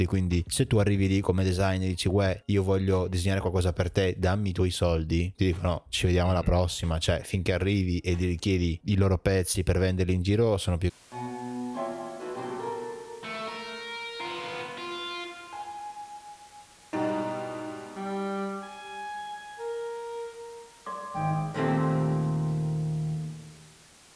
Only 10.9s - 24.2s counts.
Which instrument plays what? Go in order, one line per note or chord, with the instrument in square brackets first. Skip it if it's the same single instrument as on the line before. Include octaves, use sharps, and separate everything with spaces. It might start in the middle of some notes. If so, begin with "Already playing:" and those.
[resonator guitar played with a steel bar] B2 F#5
E3 A#3 C4 F4 C#5 E5
A3 D#4 E4 F#4 B4
A2 C#3 F#3 C4 F4 G4
A4 A#4
[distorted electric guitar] A3
A#4
B3 F4
F4
[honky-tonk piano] G#5
[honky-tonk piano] G#2 B2 G3 [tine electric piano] D#4
[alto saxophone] G3
G#5
A#4
[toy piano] D5 C6 D6
[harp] G#1 G#3 [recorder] G5
[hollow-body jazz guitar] D#2 A#2 A3 C4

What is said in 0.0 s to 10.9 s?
Quindi, se tu arrivi lì come designer e dici, uè, io voglio disegnare qualcosa per te, dammi i tuoi soldi, ti dicono, ci vediamo alla Mm. prossima. Cioè, finché arrivi e gli richiedi i loro pezzi per venderli in giro, sono più